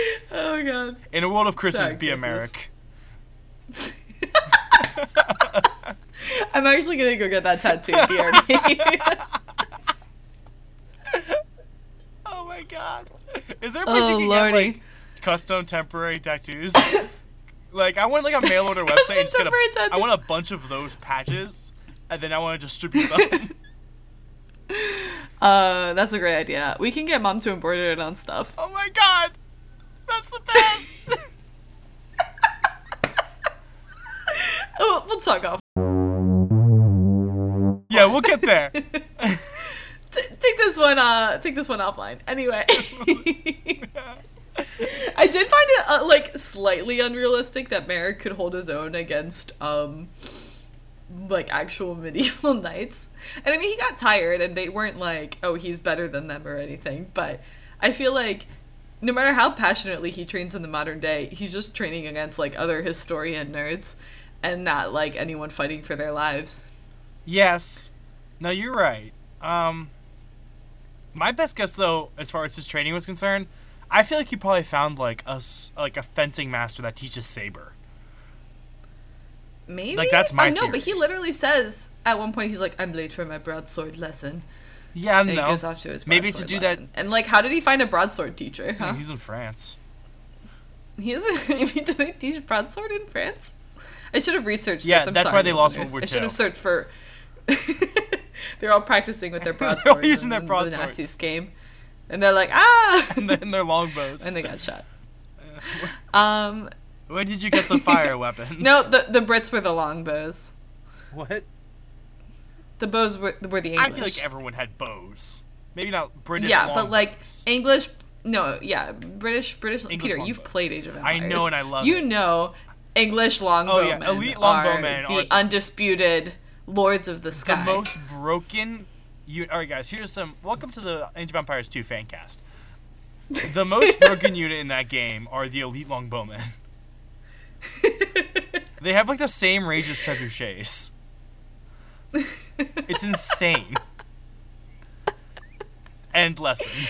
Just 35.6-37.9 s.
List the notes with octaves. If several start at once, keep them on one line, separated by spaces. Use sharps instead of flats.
F#2
A2
A#2
A2
G2
F#2
G2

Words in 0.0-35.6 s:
oh god. In a world of Chris's, Sorry, be a Chris's. Marek. I'm actually gonna go get that tattoo, BRB. Oh my god. Is there a place Oh, you can lordy. get like custom temporary tattoos? Like I want like a mail order website and just get a, I want a bunch of those patches and then I want to distribute them. uh, that's a great idea. We can get mom to embroider it on stuff. oh my god. That's the best. Oh, we'll talk off.